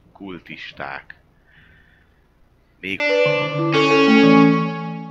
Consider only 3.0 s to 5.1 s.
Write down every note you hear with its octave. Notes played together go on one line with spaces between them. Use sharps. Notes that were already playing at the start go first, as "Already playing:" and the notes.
Already playing: D4
B4
D3
D3
E4
C#4 A4
A4
A3
E3